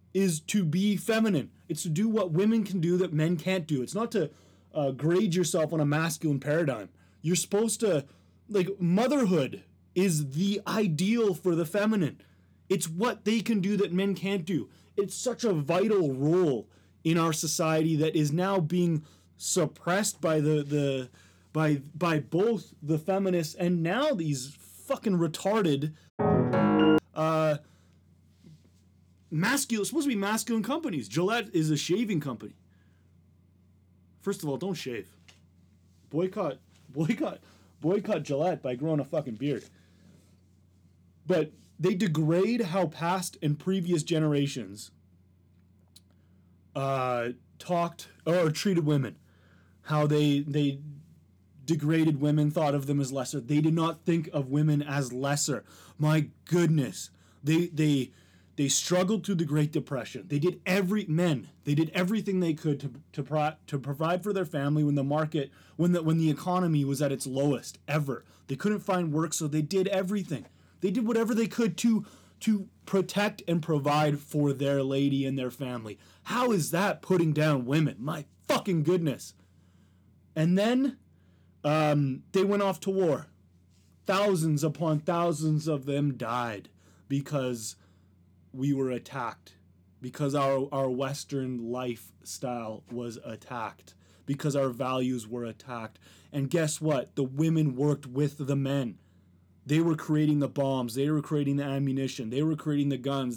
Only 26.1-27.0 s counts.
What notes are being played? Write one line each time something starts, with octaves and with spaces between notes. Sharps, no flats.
E2 A2 G#3
B2
G#1 C#5
E4 F6 F7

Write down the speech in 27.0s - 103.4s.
uh masculine supposed to be masculine companies. Gillette is a shaving company. First of all, don't shave. Boycott boycott boycott Gillette by growing a fucking beard. But they degrade how past and previous generations uh, talked or treated women, how they they degraded women, thought of them as lesser. They did not think of women as lesser. My goodness, they they they struggled through the Great Depression. They did every men. They did everything they could to to pro, to provide for their family when the market when the when the economy was at its lowest ever. They couldn't find work, so they did everything. They did whatever they could to to protect and provide for their lady and their family. How is that putting down women? My fucking goodness. And then um, they went off to war. Thousands upon thousands of them died because we were attacked, because our, our Western lifestyle was attacked, because our values were attacked. And guess what? The women worked with the men. They were creating the bombs, they were creating the ammunition, they were creating the guns,